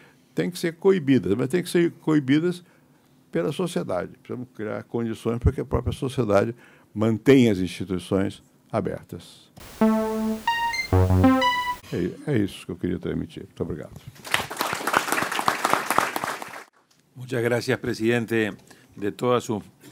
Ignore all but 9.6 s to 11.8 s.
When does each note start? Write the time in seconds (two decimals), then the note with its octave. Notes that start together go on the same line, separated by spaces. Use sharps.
9.81 A3
10.47 A#5
10.73 C7
10.92 F#2
11.10 F#2
11.24 C4
11.41 B5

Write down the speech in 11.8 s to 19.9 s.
É, é isso que eu queria transmitir. Muito obrigado. Muchas gracias, presidente. De todas sus